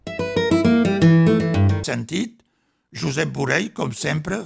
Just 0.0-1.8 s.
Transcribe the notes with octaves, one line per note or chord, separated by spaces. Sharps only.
E5
B4
A#4
E4
A#3
G3
E3
A3
E3
G2
D#3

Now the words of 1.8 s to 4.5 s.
sentit, Josep Borrell, com sempre,